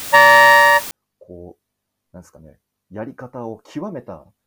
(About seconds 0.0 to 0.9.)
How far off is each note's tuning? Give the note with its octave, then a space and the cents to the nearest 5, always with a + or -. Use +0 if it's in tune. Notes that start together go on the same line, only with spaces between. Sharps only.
D5 -30 A#5 +0